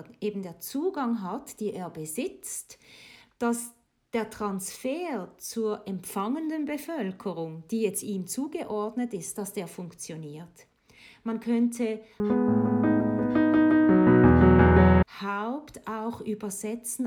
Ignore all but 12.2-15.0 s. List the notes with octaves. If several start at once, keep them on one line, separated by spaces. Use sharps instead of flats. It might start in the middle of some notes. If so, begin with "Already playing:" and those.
Already playing: G#3
B3
A2
B3
D#4
D#4
B3
D#4
D#4
D#4
F#3
B2
E2
F#3
E2
F#3